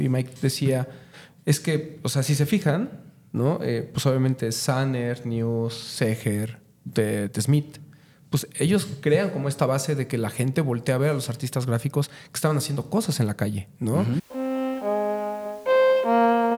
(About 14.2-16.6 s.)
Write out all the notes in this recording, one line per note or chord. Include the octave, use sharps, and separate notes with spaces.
C4
G#3
C5
A#3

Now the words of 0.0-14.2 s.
Y Mike decía, es que, o sea, si se fijan, ¿no? Eh, pues obviamente Sanner, News, Seger, de, de Smith, pues ellos crean como esta base de que la gente voltea a ver a los artistas gráficos que estaban haciendo cosas en la calle, ¿no?